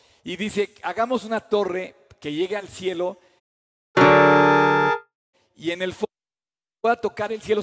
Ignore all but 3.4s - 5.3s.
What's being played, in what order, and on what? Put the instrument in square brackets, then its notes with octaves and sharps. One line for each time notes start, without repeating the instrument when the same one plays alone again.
[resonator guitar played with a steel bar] D3 F#3 [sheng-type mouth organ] G#4 A#4 A5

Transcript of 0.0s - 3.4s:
y dice, hagamos una torre que llegue al cielo